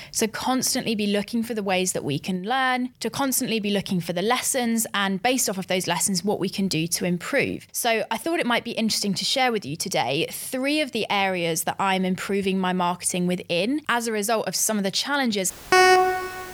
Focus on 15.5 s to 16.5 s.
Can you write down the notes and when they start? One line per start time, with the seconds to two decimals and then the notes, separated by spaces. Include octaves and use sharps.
15.72 F#4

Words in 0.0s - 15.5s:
So, constantly be looking for the ways that we can learn, to constantly be looking for the lessons and based based off of those lessons what we can do to improve. So I thought it might be interesting to share with you today three of the areas that I'm improving my marketing within as a result of some of the challenges